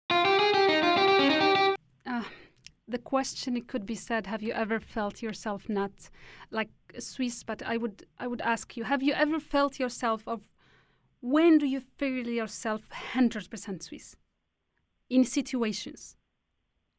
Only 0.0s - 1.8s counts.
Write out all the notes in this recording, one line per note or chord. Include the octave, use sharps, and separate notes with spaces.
F4
G4
G#4
G4
D#4
F4
G4
G4
C#4
D#4
G4
G4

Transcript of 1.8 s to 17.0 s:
Uh, the question it could be said have you ever felt yourself not like swiss but i would i would ask you have you ever felt yourself of when do you feel yourself 100% swiss in situations